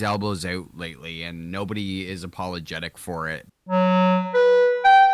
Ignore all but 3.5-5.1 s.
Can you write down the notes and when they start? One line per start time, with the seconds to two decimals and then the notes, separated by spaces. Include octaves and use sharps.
3.69 F#3
4.34 B4
4.85 G5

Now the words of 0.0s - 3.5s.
elbows out lately and nobody is apologetic for it